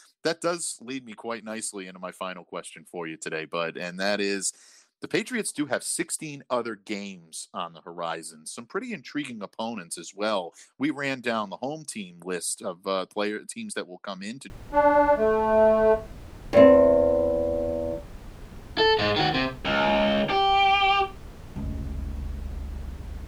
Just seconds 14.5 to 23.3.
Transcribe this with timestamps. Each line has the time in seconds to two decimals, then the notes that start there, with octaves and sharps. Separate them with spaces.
14.72 D4
15.17 A3
16.53 E2 C4
18.78 A4
18.99 G#2 G#3
19.16 D#3 F#4
19.34 C3
19.65 C#2
20.30 G4
21.56 F1 C#2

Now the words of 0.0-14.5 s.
that does lead me quite nicely into my final question for you today, Bud. And that is, the Patriots do have 16 other games on the horizon, some pretty intriguing opponents as well. We ran down the home team list of uh, player teams that will come into